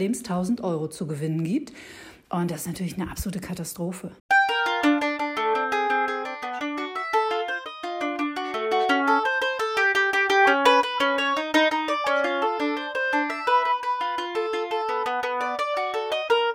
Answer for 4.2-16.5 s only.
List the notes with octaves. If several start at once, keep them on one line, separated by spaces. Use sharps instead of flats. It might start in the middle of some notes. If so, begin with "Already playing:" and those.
G5
A#4
F4
D4
D4
D4
A3
C4
G#4
C4
G#4
D4
B3
D4
F#4
E5
A4
F4
C5
D#5
F4
D4
D4
F#4
A3
F#4
C#4
A4
C5
C5
A4
G4
G4
G4
G4
C#4
B4
B4
C#4
C#5
D#4
D#4
D#4
D5
C#4
F4
A4
D4
C5
C5
D4
E5
B4
B4
B4
F4
F4
A4
F4
A4
B3
B3
B3
D5
D5
F#4
A4
D#5
A#4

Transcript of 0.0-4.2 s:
dem es 1000 Euro zu gewinnen gibt. Und das ist natürlich eine absolute Katastrophe.